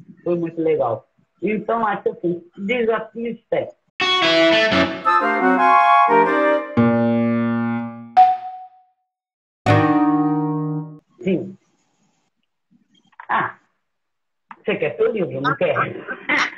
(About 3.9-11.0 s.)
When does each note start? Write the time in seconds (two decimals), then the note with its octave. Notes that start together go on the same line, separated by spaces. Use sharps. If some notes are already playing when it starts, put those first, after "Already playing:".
4.01 F#4
4.22 E4 B4
4.52 A3
4.72 F#2 E3
5.06 F4 C5 A5 D#6 E6
5.21 A3 D4 G4 A#4 C5 F5
5.41 F#3 C4 F#4
5.58 F5 G#5 C6 C#6
6.09 F3 A3 D4 G4 A#4
6.26 C#4 D#4 G4 A#4 C5 D5
6.77 A#2
8.17 F#5
9.66 D#3 D4 F#4